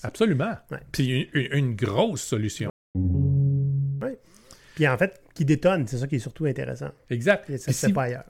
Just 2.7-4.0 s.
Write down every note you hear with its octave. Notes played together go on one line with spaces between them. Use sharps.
F#2
F2
C#3